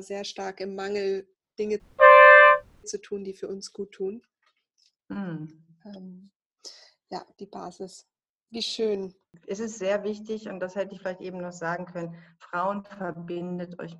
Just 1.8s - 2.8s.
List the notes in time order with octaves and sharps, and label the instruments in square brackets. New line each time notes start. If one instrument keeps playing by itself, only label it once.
[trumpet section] C5 D5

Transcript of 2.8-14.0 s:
zu tun, die für uns gut tun. Mhm. Ähm, ja, die Basis. Wie schön. Es ist sehr wichtig, und das hätte ich vielleicht eben noch sagen können, Frauen verbindet euch